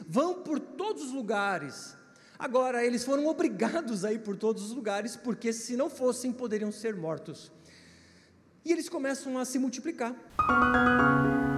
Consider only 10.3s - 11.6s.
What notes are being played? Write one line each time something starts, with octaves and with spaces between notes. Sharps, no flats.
D#6
B3 C#6 F6
D#6 F#6
B3 F6 G#6
D#6 F#6
C#3 C#6 F6
C#3